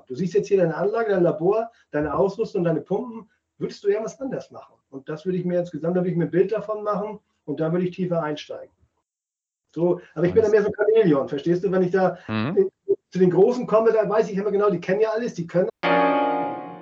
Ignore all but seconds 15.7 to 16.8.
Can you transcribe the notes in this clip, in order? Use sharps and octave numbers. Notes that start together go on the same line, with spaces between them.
F3 C#4 D4 F#4 A#4 D#5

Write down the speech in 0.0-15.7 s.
Du siehst jetzt hier deine Anlage, dein Labor, deine Ausrüstung, deine Pumpen. Würdest du irgendwas anders machen? Und das würde ich mir insgesamt, da würde ich mir ein Bild davon machen und da würde ich tiefer einsteigen. So, aber ich bin da mehr so Chamäleon, verstehst du? Wenn ich da mhm zu den Großen komme, da weiß ich immer genau, die kennen ja alles, die können